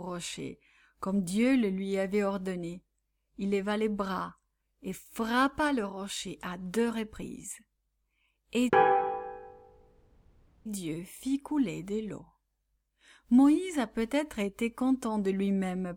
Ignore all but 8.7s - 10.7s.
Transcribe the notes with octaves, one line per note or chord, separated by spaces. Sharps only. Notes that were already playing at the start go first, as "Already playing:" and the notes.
G4 A4 B4 G#5